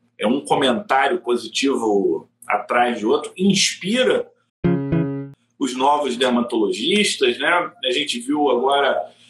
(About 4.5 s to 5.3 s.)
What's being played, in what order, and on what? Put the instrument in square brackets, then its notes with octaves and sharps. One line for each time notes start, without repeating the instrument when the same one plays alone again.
[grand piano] C#3 [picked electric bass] F3
[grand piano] C#3 [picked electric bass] E3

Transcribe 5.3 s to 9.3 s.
os novos dermatologistas, né? A gente viu agora